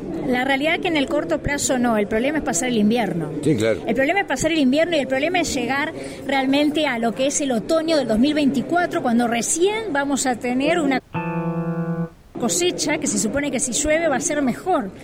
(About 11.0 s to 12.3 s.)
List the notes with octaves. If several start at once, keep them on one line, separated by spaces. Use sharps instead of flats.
E3 F3 A5